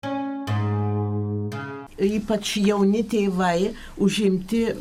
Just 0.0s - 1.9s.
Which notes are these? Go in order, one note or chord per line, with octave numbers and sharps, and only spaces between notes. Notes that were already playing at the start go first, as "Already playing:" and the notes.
C#4
G#2
C#3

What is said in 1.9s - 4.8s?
ypač jauni tėvai užimti